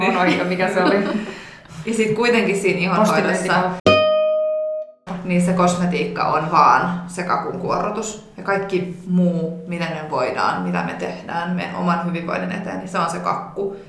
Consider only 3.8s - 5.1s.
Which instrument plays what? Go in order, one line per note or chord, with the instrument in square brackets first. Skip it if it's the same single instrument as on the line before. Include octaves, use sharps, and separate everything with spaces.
[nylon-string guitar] D#5